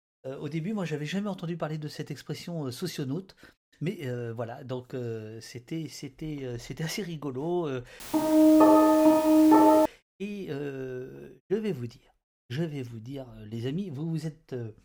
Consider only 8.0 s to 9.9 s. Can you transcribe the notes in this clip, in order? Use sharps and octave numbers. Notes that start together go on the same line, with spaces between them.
D#4
A4 D#5
D#4
A4 D#5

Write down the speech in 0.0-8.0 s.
au début, moi, j'avais jamais entendu parler de cette expression socionaute, mais voilà, donc c'était c'était c'était assez rigolo